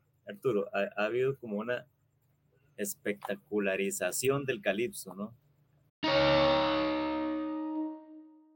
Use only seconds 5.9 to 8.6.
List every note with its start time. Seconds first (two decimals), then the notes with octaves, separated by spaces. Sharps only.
6.04 D#4 C#5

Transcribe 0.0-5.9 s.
Arturo, ha, habido como una espectacularización del calipso, ¿no?